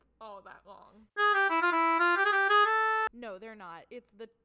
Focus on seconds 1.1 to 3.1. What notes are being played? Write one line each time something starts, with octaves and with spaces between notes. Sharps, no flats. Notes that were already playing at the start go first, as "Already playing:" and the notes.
G#4
G4
E4
F4
E4
F4
G4
G#4
G4
G#4
A4